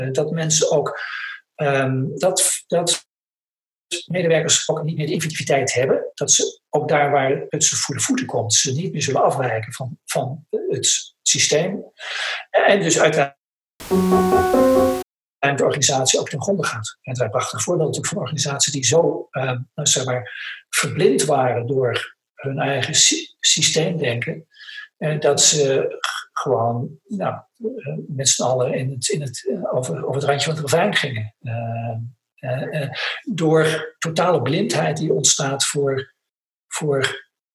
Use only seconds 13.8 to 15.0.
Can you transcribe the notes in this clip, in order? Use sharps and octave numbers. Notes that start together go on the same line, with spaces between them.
F#3
F#4
F#4
C4
F#4